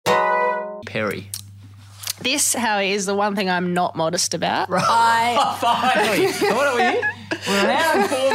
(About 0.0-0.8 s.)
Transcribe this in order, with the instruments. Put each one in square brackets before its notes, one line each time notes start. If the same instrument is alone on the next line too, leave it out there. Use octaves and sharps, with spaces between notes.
[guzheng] F#3 G#3 D#5 [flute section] B4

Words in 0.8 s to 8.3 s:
Perry. This, Howie, is the one thing I'm not modest about. Right. I Finally. what are we? We're an hour and four